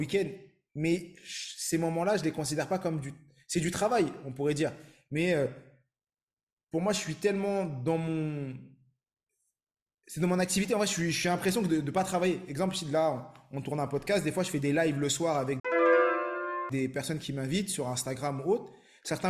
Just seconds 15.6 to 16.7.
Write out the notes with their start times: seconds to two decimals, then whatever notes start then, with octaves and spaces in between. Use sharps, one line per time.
15.64 B4
15.72 E4
15.79 D5
15.86 C5
15.93 F4